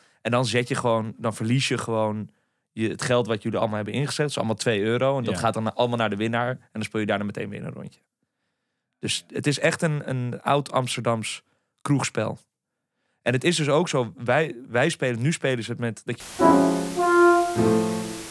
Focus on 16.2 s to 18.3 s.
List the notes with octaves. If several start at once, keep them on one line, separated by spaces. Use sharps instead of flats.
F3 G#3 C#4 E4 F#4
F4
A2 F3 A3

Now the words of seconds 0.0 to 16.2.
En dan zet je gewoon, dan verlies je gewoon je, het geld wat jullie allemaal hebben ingezet. Dat is allemaal 2 euro. En dat Ja. gaat dan allemaal naar de winnaar. En dan speel je daarna meteen weer een rondje. Dus het is echt een, een oud Amsterdams kroegspel. En het is dus ook zo, wij, wij spelen, nu spelen ze het met dat